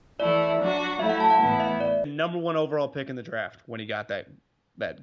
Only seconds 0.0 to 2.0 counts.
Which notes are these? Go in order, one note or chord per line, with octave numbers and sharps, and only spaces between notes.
E3 A3 E4 D5
F#3 D4 F#4
F#3 A3 E4 E5
F#5
A5
F#5
A2 E3 B3 E4
E5
D5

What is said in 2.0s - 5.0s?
number one overall pick in the draft when he got that that